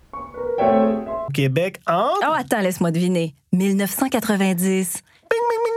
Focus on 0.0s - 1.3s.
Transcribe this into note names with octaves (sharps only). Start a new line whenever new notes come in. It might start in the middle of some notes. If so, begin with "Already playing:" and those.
C#6
A#4 B4
A3 C4 F#4 C#5 E5 G5
G#4
E5 C6